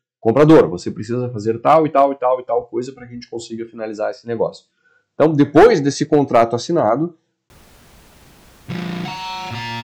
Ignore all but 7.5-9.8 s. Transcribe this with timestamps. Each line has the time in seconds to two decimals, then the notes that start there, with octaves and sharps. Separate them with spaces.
8.69 D3 F3
9.05 F#5 A#5
9.51 A#2 A#5